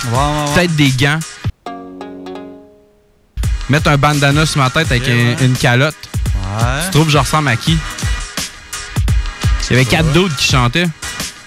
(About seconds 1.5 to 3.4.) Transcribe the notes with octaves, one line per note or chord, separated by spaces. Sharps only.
F#2 A#3
G#3
F#3
G#3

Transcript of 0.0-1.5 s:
Ouais, ouais. Peut-être des gants.